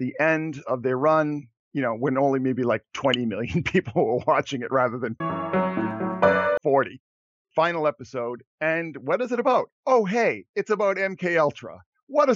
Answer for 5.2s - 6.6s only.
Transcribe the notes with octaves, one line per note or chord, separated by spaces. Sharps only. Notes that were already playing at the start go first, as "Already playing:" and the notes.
Already playing: E3 C#5
F#2
F#3
A2
F#3
F#2 B4 D5